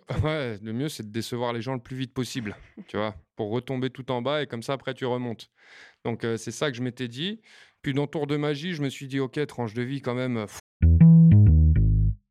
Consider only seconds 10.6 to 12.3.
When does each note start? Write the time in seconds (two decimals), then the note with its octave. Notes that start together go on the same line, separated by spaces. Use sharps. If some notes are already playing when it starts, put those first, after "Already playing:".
10.82 E2
11.01 E3
11.31 G#2
11.46 D#2
11.76 G#1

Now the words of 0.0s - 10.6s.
ouais, le mieux c'est de décevoir les gens le plus vite possible, tu vois, pour retomber tout en bas et comme ça après tu remontes. Donc c'est ça que je m'étais dit. Puis dans Tour de magie, je me suis dit OK, tranche de vie quand même,